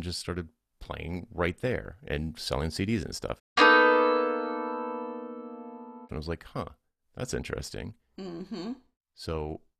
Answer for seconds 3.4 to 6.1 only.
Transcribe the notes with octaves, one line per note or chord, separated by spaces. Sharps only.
A#3 B3 D#4 A4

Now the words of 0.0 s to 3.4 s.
just started playing right there and selling CDs and stuff.